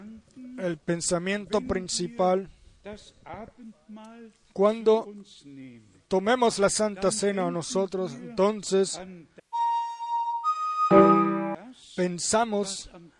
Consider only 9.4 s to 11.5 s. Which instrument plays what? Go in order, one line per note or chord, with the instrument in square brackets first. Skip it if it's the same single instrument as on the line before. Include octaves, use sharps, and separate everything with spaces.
[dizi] A#5
D#6
[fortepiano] E3 G3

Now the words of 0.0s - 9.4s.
el pensamiento principal. Cuando. Tomemos la Santa Cena nosotros, entonces